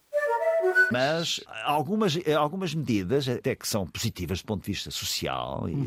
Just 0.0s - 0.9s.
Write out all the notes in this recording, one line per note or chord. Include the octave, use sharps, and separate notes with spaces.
D5
A#4
E5
F#4
F#6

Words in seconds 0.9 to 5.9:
mas, algumas, algumas medidas, até que são positivas do ponto de vista social e uhum.